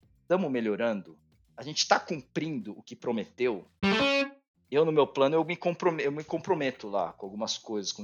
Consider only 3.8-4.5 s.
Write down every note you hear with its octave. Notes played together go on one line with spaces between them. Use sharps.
G3
A3
C#4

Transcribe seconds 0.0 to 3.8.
estamos melhorando? A gente está cumprindo o que prometeu?